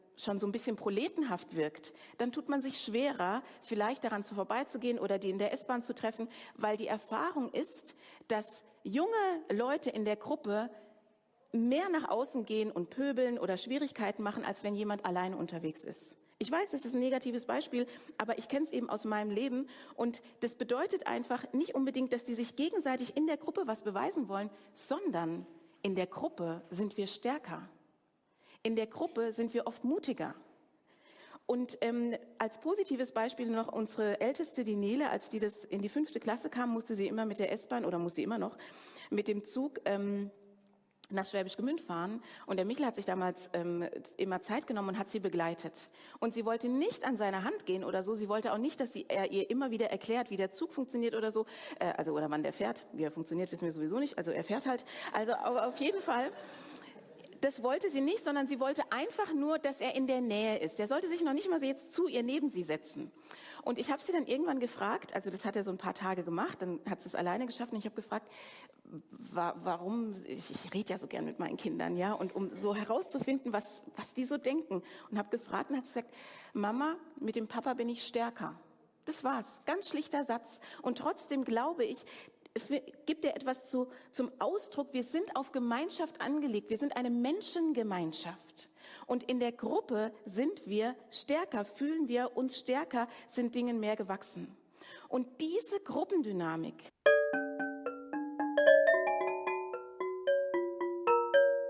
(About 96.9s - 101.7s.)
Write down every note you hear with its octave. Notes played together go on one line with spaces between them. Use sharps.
A4 D5
C#4
C#4
B4
D4
D4
D5
C#5 D#5
E5
F#4
G#5
F#4
A5
F#4 A5
B4
F#4
C#5
F4
F4
A#4 A#5
C#5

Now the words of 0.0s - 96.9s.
schon so ein bisschen proletenhaft wirkt, dann tut man sich schwerer, vielleicht daran zu vorbeizugehen oder die in der S-Bahn zu treffen, weil die Erfahrung ist, dass junge Leute in der Gruppe mehr nach außen gehen und pöbeln oder Schwierigkeiten machen, als wenn jemand alleine unterwegs ist. Ich weiß, das ist ein negatives Beispiel, aber ich kenne es eben aus meinem Leben. Und das bedeutet einfach nicht unbedingt, dass die sich gegenseitig in der Gruppe was beweisen wollen, sondern In der Gruppe sind wir stärker. In der Gruppe sind wir oft mutiger. Und ähm, als positives Beispiel noch unsere Älteste, die Nele, als die das in die fünfte Klasse kam, musste sie immer mit der S-Bahn oder muss sie immer noch mit dem Zug ähm, nach Schwäbisch Gmünd fahren. Und der Michel hat sich damals ähm, immer Zeit genommen und hat sie begleitet. Und sie wollte nicht an seiner Hand gehen oder so. Sie wollte auch nicht, dass sie, er ihr immer wieder erklärt, wie der Zug funktioniert oder so. Äh, also oder wann der fährt. Wie er funktioniert, wissen wir sowieso nicht. Also er fährt halt. Also auf jeden Fall das wollte sie nicht, sondern sie wollte einfach nur, dass er in der Nähe ist. Der sollte sich noch nicht mal jetzt zu ihr neben sie setzen. Und ich habe sie dann irgendwann gefragt, also das hat er so ein paar Tage gemacht, dann hat sie es alleine geschafft und ich habe gefragt, wa warum, ich, ich rede ja so gern mit meinen Kindern, ja, und um so herauszufinden, was, was die so denken. Und habe gefragt und hat gesagt, Mama, mit dem Papa bin ich stärker. Das war's. Ganz schlichter Satz. Und trotzdem glaube ich, gibt er etwas zu, zum Ausdruck. Wir sind auf Gemeinschaft angelegt. Wir sind eine Menschengemeinschaft. Und in der Gruppe sind wir stärker, fühlen wir uns stärker, sind Dingen mehr gewachsen. Und diese Gruppendynamik,